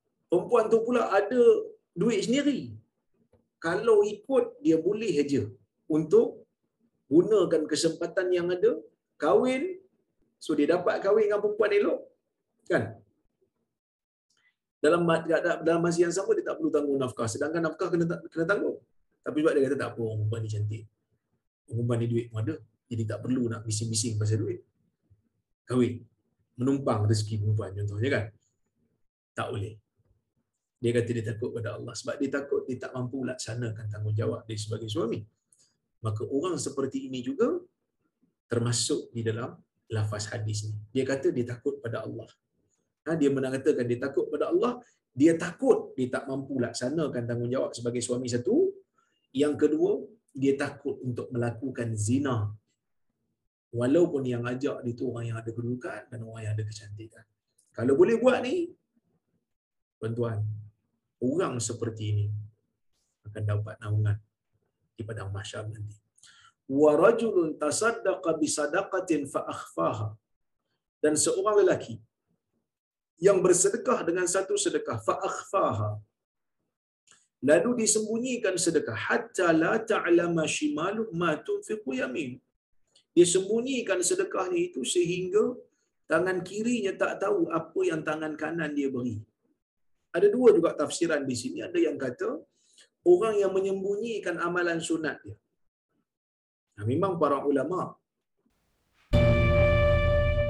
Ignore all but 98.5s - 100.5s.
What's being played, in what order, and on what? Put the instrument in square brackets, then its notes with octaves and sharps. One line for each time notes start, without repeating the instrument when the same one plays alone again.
[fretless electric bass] D1 E2 A#2 [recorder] D5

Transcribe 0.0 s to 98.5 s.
Perempuan tu pula ada duit sendiri. Kalau ikut, dia boleh aja untuk gunakan kesempatan yang ada, kahwin, so dia dapat kahwin dengan perempuan elok. Kan? Dalam dalam masa yang sama, dia tak perlu tanggung nafkah. Sedangkan nafkah kena, kena tanggung. Tapi sebab dia kata tak apa, orang perempuan ni cantik. Orang perempuan ni duit pun ada. Jadi tak perlu nak bising-bising pasal duit. Kahwin menumpang rezeki perempuan contohnya kan tak boleh dia kata dia takut pada Allah. Sebab dia takut dia tak mampu laksanakan tanggungjawab dia sebagai suami. Maka orang seperti ini juga termasuk di dalam lafaz hadis ni dia kata dia takut pada Allah. Ha, dia mengatakan dia takut pada Allah dia takut dia tak mampu laksanakan tanggungjawab sebagai suami satu. Yang kedua dia takut untuk melakukan zina. Walaupun yang ajak dia tu orang yang ada kedudukan dan orang yang ada kecantikan. Kalau boleh buat ni, tuan-tuan, orang seperti ini akan dapat naungan di padang mahsyar nanti. Wa rajulun tasaddaqa bi sadaqatin fa akhfaha. Dan seorang lelaki yang bersedekah dengan satu sedekah fa akhfaha. Lalu disembunyikan sedekah hatta la ta'lama shimalu ma tunfiqu yaminu dia sembunyikan sedekahnya itu sehingga tangan kirinya tak tahu apa yang tangan kanan dia beri. Ada dua juga tafsiran di sini. Ada yang kata orang yang menyembunyikan amalan sunat dia. Nah, memang para ulama